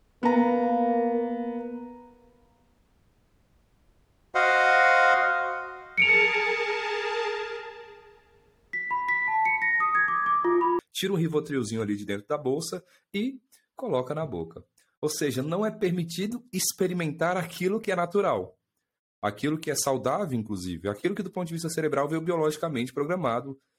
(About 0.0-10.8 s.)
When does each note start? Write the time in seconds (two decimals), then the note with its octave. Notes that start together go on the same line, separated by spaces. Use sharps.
0.23 A#3 B3 A#5
4.35 F#4 C5 D#5 F5 F#5
5.98 G#4 A#4 A5 C#7 D7 F7
8.73 B6
8.91 B5
9.09 B6
9.28 A5
9.45 C#7
9.62 A#6
9.80 D#6
9.95 G#6
10.08 D6
10.26 D6
10.45 F4
10.61 B5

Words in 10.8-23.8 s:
Tira um rivotrilzinho ali de dentro da bolsa e coloca na boca. Ou seja, não é permitido experimentar aquilo que é natural, aquilo que é saudável, inclusive, aquilo que do ponto de vista cerebral veio biologicamente programado,